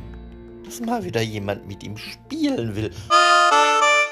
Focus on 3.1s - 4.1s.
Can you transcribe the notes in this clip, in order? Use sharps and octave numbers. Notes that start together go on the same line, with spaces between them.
F4 D#5
D4 A4
D5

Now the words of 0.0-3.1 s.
dass mal wieder jemand mit ihm spielen will